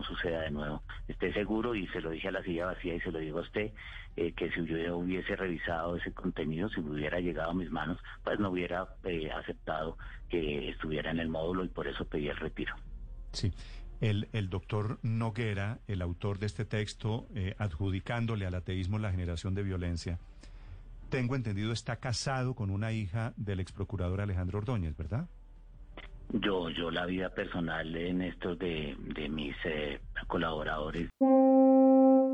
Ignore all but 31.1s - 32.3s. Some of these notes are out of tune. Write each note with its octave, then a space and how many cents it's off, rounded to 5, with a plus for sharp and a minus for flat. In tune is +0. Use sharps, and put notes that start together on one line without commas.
C4 +20